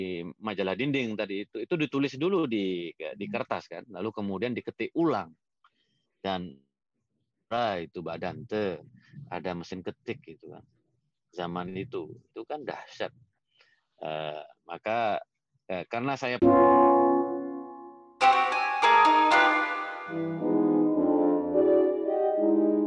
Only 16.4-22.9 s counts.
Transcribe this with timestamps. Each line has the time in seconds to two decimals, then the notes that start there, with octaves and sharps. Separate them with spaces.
16.42 B3 C#4 F4
18.21 C4 F#4 G4 C5
18.33 F#4
18.52 G#5
18.82 A3 G#4 A#4 D6
19.05 D#4
19.31 D4 F4 G4 B4
20.08 G2 E3
20.40 E3 F3 G#3 B3 D#4
20.95 F2 D4
21.53 E4 F#4 G#4 D5
22.05 F#4 G4 D#5
22.37 G#3 D#4 E4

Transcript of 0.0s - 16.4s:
majalah dinding tadi itu itu ditulis dulu di di kertas kan, lalu kemudian diketik ulang. Dan nah, itu badante, ada mesin ketik gitu kan. Zaman itu itu kan dahsyat. Uh, maka Ya, karena saya